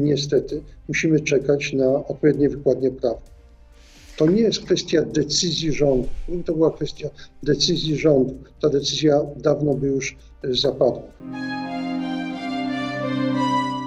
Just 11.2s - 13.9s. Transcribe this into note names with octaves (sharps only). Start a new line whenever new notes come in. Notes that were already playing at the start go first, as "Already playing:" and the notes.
Already playing: C3 F3 C4 D#4
G#5
F5
G5
C3 G3 D4 F5
D5
C5
B5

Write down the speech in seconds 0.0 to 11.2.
niestety musimy czekać na odpowiednie wykładnie prawne. To nie jest kwestia decyzji rządu. To była kwestia decyzji rządu, ta decyzja dawno by już e, zapadła.